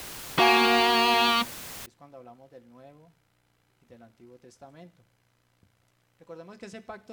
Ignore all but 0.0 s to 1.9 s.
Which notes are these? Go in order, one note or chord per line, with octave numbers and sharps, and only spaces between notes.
A#3 F#4 F5 G#5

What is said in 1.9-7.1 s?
es cuando hablamos del Nuevo y del Antiguo Testamento. Recordemos que ese pacto